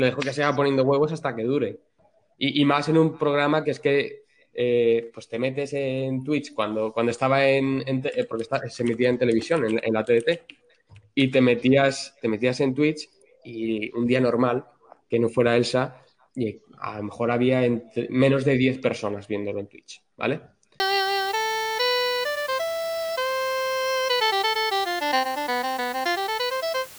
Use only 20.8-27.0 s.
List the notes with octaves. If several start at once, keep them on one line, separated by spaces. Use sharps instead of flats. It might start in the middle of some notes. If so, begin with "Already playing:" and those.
Already playing: G4
A4
B4
D5
D5
C5
E5
C5
B4
A4
G4
A4
A4
G4
F4
D4
C4
C4
D4
B3
C4
B3
C4
F4
G4
A4
B4
C5
E5
C5